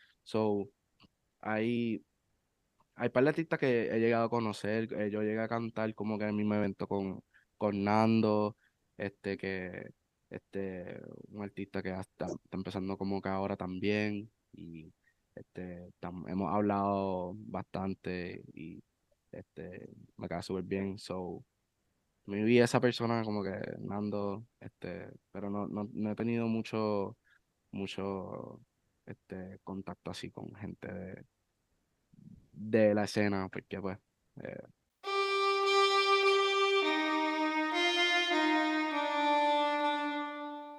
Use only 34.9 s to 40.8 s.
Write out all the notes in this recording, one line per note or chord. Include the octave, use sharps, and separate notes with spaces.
G4
G4
G4
D#4
F4
D#4
D4
D4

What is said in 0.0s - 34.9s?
So, hay, hay par de artistas que he llegado a conocer, eh, yo llegué a cantar como que en el mismo evento con, con Nando, este que, este, un artista que hasta está empezando como que ahora también, y este, tam- hemos hablado bastante y este, me cae súper bien, so, me vi esa persona como que Nando, este, pero no, no, no he tenido mucho, mucho, este, contacto así con gente de, de la escena, porque pues, eh,